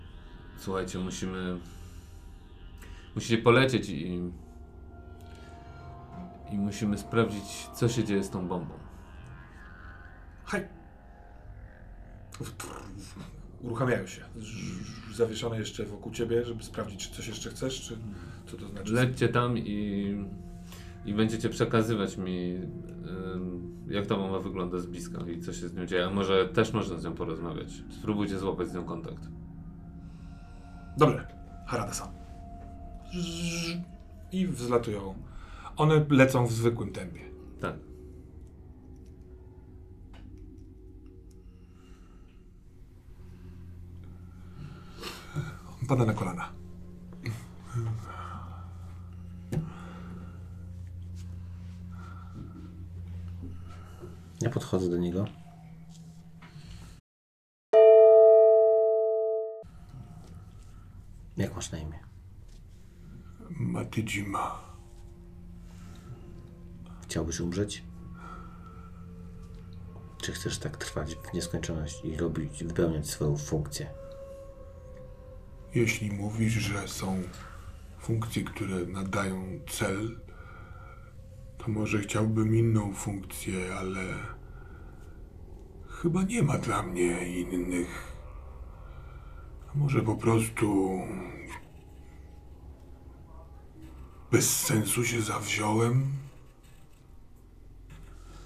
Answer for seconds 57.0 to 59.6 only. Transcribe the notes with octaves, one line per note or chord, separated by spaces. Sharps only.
A4 E5